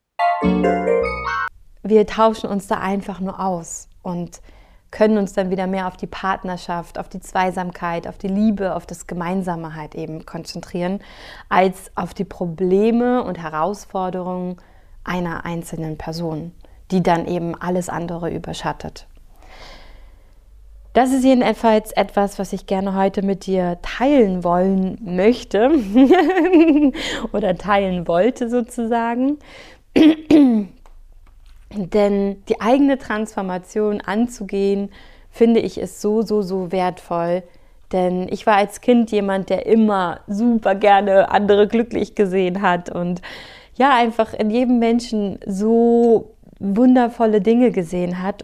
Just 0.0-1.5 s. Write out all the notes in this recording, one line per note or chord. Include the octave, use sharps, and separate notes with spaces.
D#5 F5 A5 C6 C#6 B6
D2 F#3 A#3 D4 A4 C#5
F#4 G4 A4 B4 C5 F5
A#4 C5 D5
B1 D#6 C#7
A#5 C6 C#6 E6 F#6 G6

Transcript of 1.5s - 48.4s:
wir tauschen uns da einfach nur aus und können uns dann wieder mehr auf die Partnerschaft, auf die Zweisamkeit, auf die Liebe, auf das Gemeinsame halt eben konzentrieren, als auf die Probleme und Herausforderungen einer einzelnen Person, die dann eben alles andere überschattet. Das ist jedenfalls etwas, was ich gerne heute mit dir teilen wollen möchte oder teilen wollte sozusagen. Denn die eigene Transformation anzugehen, finde ich, ist so, so, so wertvoll. Denn ich war als Kind jemand, der immer super gerne andere glücklich gesehen hat und ja, einfach in jedem Menschen so wundervolle Dinge gesehen hat.